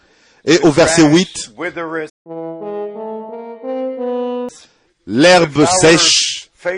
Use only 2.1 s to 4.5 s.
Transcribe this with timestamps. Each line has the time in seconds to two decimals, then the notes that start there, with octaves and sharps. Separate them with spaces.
2.27 E3
2.61 G#3
2.95 A3
3.29 A#3
3.63 C4
3.98 B3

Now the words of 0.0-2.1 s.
Et au verset 8,